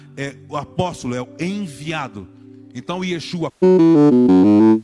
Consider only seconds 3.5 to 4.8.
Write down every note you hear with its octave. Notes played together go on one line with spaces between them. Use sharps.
F#3
E3
D3
B2
F#2
G#2
A2